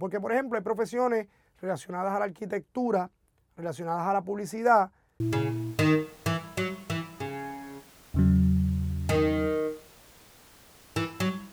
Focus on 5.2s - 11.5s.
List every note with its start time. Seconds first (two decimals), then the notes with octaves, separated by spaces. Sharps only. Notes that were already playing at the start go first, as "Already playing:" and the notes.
Already playing: A#2 E4
5.33 C#3
5.79 D#3
6.26 E3
6.57 F#3
6.90 E3
7.20 C#3
8.14 E2 C#3 F#3
9.09 D#3
10.96 E3
11.20 F#3